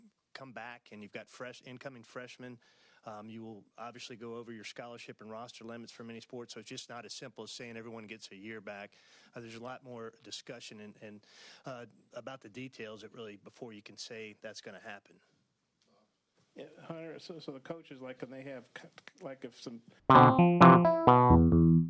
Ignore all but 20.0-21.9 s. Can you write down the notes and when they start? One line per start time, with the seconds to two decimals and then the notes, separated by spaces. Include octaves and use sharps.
20.10 C3
20.15 B2 D3 C4
20.39 F3
20.61 C3 E3 F3
20.85 E4
21.07 B2 B3
21.30 E2
21.52 E2